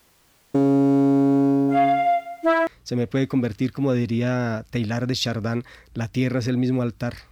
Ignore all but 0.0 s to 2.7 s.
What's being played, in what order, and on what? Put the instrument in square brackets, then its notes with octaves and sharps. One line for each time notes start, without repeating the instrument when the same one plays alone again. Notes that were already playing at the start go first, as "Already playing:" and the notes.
[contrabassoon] C#3
[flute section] F5
E4